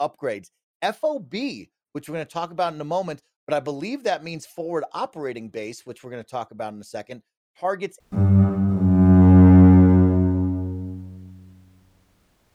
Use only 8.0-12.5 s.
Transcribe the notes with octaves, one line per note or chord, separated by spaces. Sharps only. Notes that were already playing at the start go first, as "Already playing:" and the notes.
G2
F#2